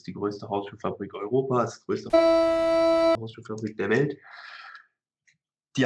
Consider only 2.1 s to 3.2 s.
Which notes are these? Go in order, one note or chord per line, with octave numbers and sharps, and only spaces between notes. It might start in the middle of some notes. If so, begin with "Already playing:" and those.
E4